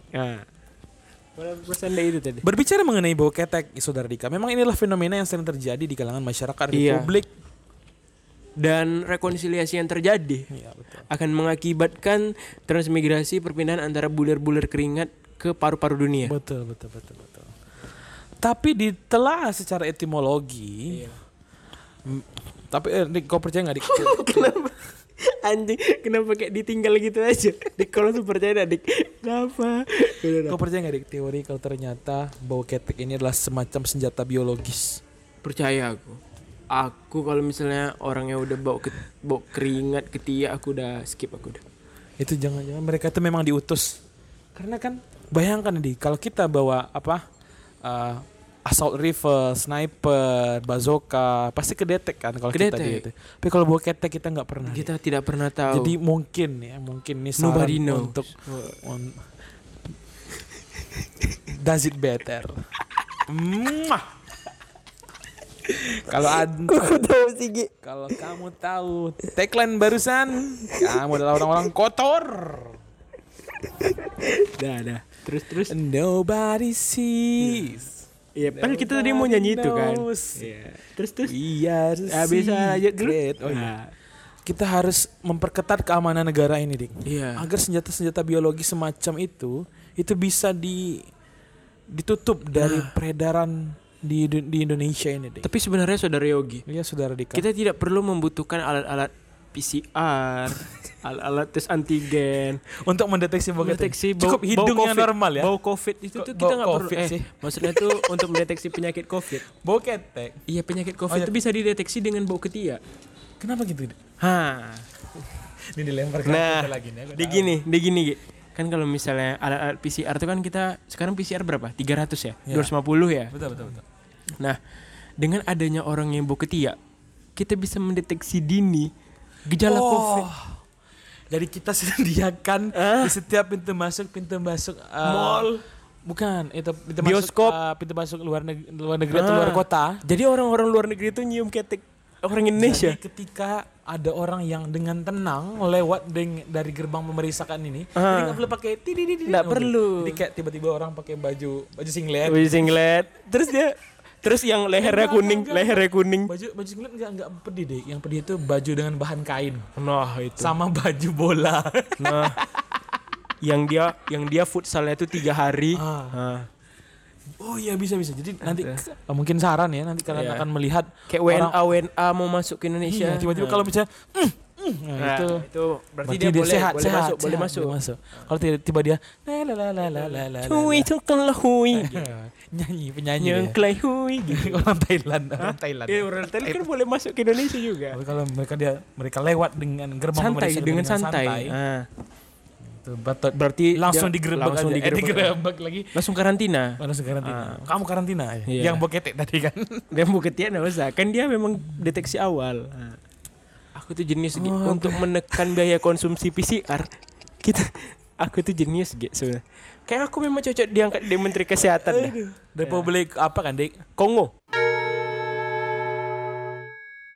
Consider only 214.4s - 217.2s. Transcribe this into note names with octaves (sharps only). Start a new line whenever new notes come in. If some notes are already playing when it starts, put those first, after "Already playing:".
B2 A4 A#4 G#6 C#7